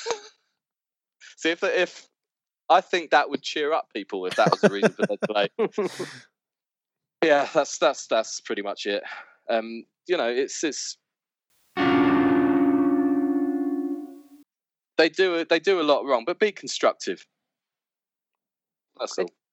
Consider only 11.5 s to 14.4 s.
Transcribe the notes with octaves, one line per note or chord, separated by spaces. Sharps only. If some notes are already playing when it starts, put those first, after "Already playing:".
C#4 D4 F4 F#4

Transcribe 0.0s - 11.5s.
see if if I think that would cheer up people if that was the reason for their delay. yeah, that's that's that's pretty much it. Um, you know, it's it's